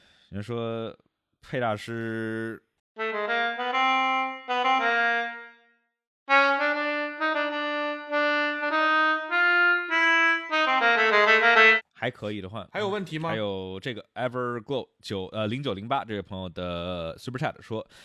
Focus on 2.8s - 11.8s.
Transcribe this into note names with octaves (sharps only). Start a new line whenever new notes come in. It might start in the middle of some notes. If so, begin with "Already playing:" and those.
A3
G#3
A#3
B3
C4
B3
C4
A#3
C#4
D4
D4
D#4
D4
D4
D4
D4
D#4
F4
E4
D#4
C4
A#3
A3
G#3
A3
A#3
A3